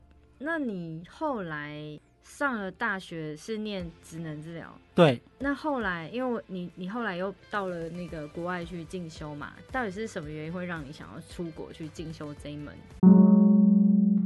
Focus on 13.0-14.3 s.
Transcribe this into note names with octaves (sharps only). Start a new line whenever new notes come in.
F#3 G#3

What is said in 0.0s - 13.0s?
那你后来？上了大学是念职能治疗，对。那后来，因为你你后来又到了那个国外去进修嘛，到底是什么原因会让你想要出国去进修这一门